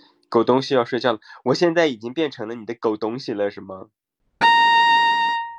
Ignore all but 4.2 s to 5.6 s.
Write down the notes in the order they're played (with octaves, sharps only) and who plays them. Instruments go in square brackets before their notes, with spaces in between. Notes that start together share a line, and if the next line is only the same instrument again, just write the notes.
[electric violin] A#5